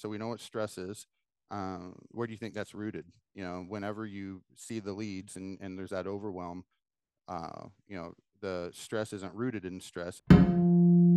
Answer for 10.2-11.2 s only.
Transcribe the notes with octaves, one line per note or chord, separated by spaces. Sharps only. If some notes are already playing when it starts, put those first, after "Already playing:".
F3